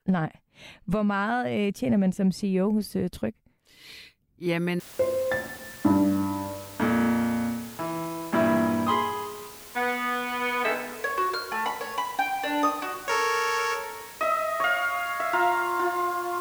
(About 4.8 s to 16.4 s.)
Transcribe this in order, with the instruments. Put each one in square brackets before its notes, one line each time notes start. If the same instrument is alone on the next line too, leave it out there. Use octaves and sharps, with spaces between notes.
[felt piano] C5
A6
G2
[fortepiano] F2 A#2
E3
G2 A#2 E3 E4
G#4 B5 C6 D#6
[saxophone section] B3
D3 D#3 G#3 A4 E5
[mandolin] C#5
F#4
F6
A3
B5
C#5
B5
G5
D4
D#6
F#4
[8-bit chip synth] A4 A#4 C#5
[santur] D#5 E5
C#5 F5
E5
F4 F5 A#5
F4